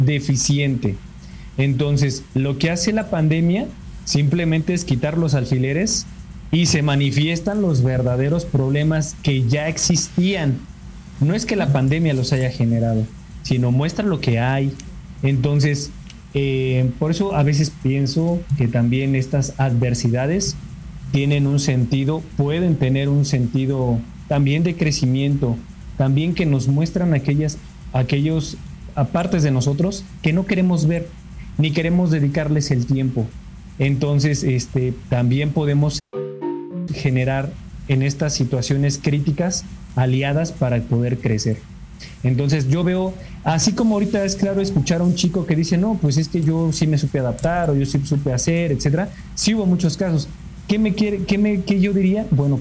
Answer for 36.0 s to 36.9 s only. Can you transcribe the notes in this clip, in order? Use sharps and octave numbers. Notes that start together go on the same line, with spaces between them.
D3 A3 D4 G4 B4
D4 F4
F3